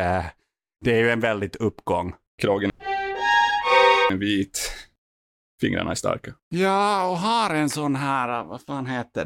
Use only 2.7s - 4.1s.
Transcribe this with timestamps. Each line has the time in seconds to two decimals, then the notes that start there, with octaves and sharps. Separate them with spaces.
2.84 G4
3.18 G#5 A#5 G#6
3.65 G4 B4 C5 A#5 C#6 D#6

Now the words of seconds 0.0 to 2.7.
eh, det är ju en väldigt uppgång. Kragen